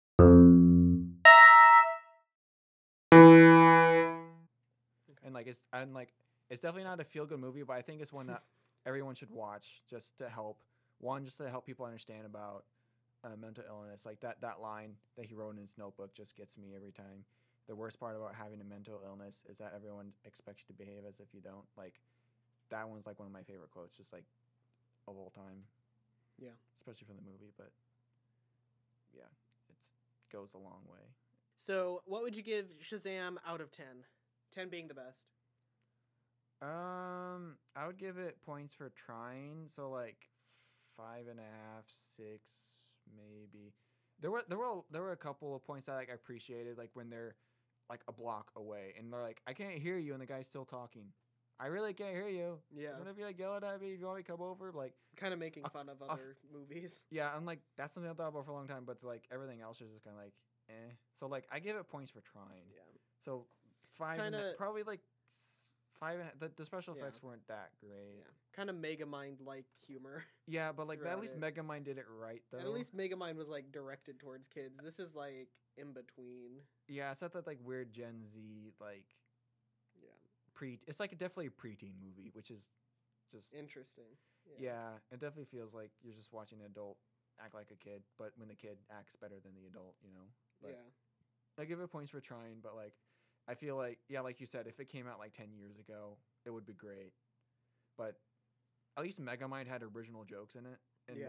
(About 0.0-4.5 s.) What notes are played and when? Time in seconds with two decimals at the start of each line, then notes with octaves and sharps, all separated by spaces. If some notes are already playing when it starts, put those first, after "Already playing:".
0.19 F2
1.25 E5 A#5
3.12 E3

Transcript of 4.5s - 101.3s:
Okay. and like it's and like it's definitely not a feel good movie, but I think it's one that everyone should watch just to help one just to help people understand about uh, mental illness. Like that that line that he wrote in his notebook just gets me every time. The worst part about having a mental illness is that everyone expects you to behave as if you don't. Like that one's like one of my favorite quotes, just like of all time. Yeah. especially from the movie, but yeah, it goes a long way. So, what would you give Shazam out of 10? 10 being the best. Um, I would give it points for trying. So like five and a half, six, maybe. There were there were there were a couple of points that like I appreciated, like when they're like a block away and they're like, I can't hear you, and the guy's still talking. I really can't hear you. Yeah. I'm gonna be like yell at me, if you want me to come over, like Kind of making Uh, fun of uh, other movies. yeah, I'm like that's something I thought about for a long time, but like everything else is just kind of like eh. So like I give it points for trying. Yeah. So five, Kinda- probably like five. And a- the, the special Yeah. effects weren't that great. Yeah. Kind of Megamind like humor. Yeah, but like at throughout least it. Megamind did it right though. At least Megamind was like directed towards kids. This is like in between. yeah, it's not that like weird Gen Z like Yeah. pre. It's like definitely a preteen movie, which is just Interesting. yeah. It definitely feels like you're just watching an adult act like a kid, but when the kid acts better than the adult, you know. But yeah. I give it points for trying, but like I feel like yeah, like you said, if it came out like ten years ago, it would be great. But at least Megamind had original jokes in it, and Yeah.